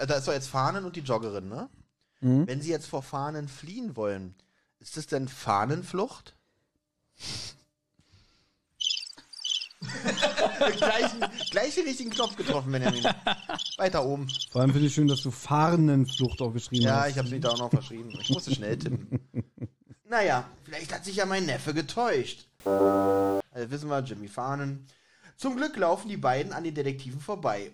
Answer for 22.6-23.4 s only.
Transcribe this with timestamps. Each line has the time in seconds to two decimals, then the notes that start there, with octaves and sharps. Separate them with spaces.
22.66 G2
22.80 G2